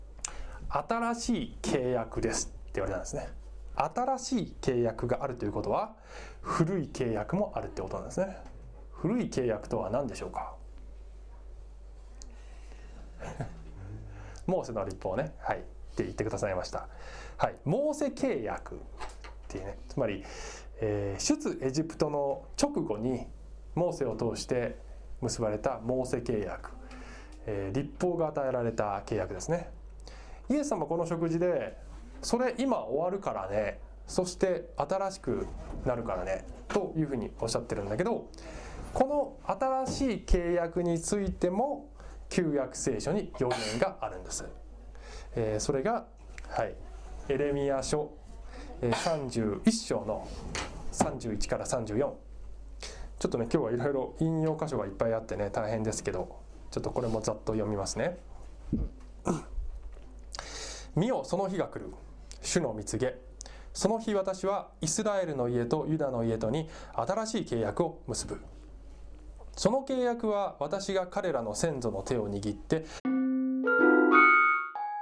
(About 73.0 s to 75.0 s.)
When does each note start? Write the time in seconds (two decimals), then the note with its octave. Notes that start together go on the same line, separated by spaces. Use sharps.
73.05 C4
73.64 A4 B4 F6
73.79 C4 D#4 F4 F#4 A4
74.11 C#6 D#6 F6 F#6 C#7
74.75 G#5